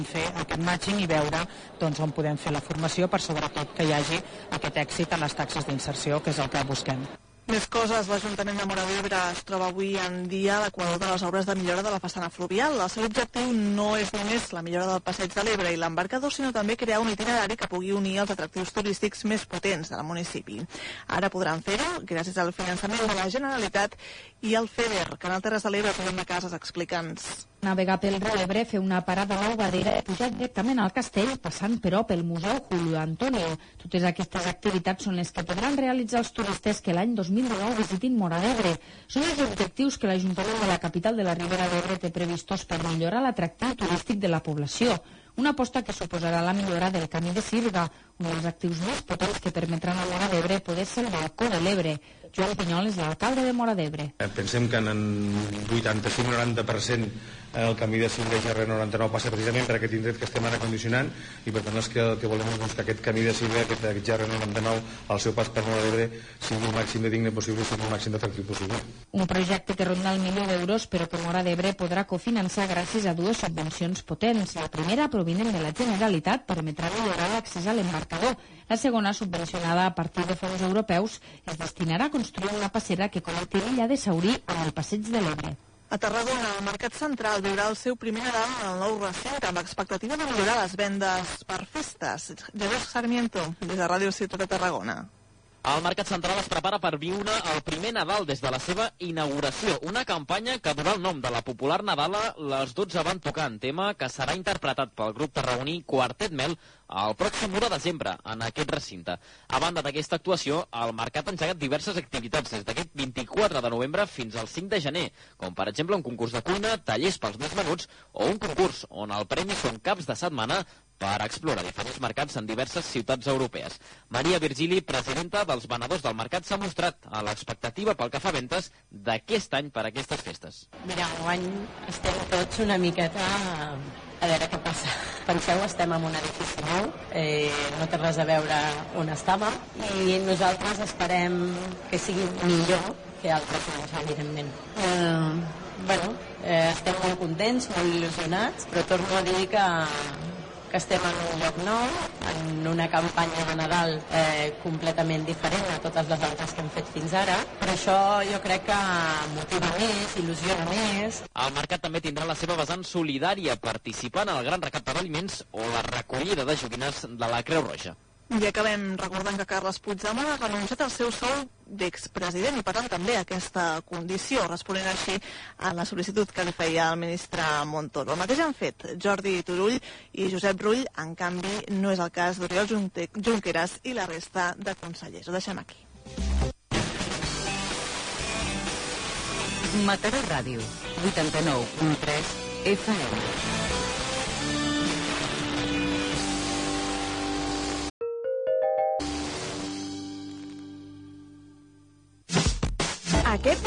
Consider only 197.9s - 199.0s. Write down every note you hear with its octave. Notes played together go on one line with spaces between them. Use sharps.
A#4
C5
C5 D#5
D#5 G5
D#5 G5